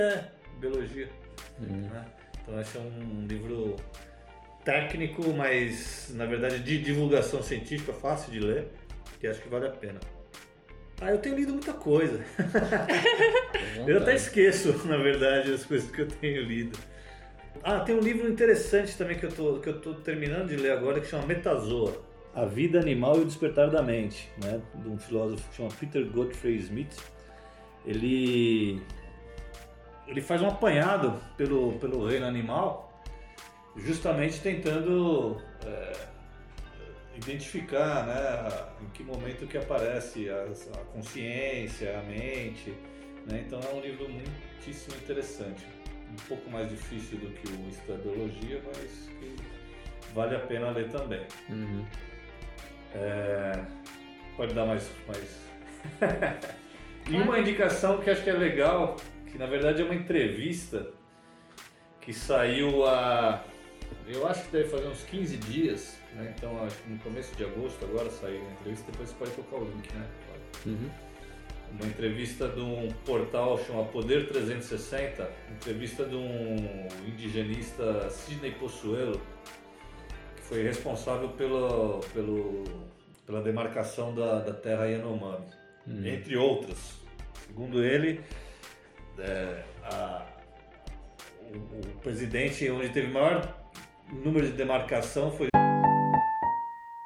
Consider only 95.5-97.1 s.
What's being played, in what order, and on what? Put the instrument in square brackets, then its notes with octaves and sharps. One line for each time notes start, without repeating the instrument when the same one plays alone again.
[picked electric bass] D3 G3 B3 [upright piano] G#5
[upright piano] A5
A5
A#5